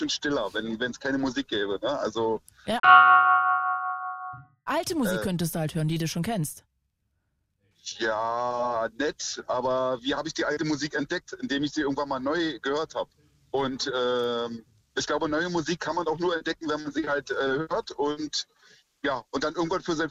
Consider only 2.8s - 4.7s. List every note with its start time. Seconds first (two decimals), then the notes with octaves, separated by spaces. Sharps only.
2.83 F#5 C#6 D#6 F6 F#6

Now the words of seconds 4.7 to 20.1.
alte Musik Äh, könntest du halt hören, die du schon kennst. Ja, nett, aber wie habe ich die alte Musik entdeckt? Indem ich sie irgendwann mal neu gehört habe. Und ähm, ich glaube, neue Musik kann man auch nur entdecken, wenn man sie halt äh, hört und ja, und dann irgendwann für seinen